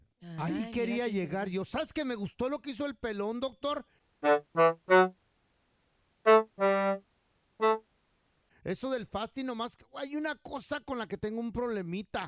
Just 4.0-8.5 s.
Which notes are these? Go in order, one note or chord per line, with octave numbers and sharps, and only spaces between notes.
D3
E3
F#3
A3
G3
A3